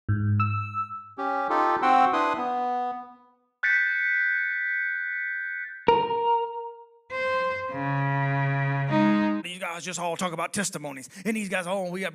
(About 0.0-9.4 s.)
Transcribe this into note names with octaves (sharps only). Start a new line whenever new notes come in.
G#2
E6
C#4 G4
D#4 F4 G4 A4
C4 F#4 F#5 G5 C6 E6
D4 E4 B4 C6 D#6
B3
F#6 G6 A6 B6 C#7
A#4
C5
C#3
G#3 D#4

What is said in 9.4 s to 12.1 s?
these guys just all talk about testimonies, and these guys, oh, we got to